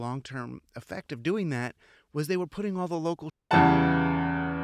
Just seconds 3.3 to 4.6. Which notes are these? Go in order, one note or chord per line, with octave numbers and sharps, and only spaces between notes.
E2 C#3 E3 G3 F#5 A5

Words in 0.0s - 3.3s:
long term effect of doing that was they were putting all the local